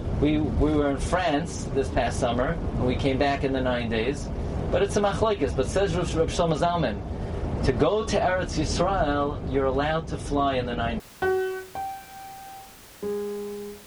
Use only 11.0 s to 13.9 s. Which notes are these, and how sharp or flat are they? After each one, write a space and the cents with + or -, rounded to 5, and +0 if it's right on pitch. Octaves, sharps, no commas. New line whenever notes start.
F#4 +30
G5 -15
G#3 -20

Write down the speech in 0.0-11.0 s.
we we were in France this past summer, and we came back in the nine days. But it's a machlekes. But says Rav, Rav Zalman, to go to Eretz Yisrael, you're allowed to fly in the nine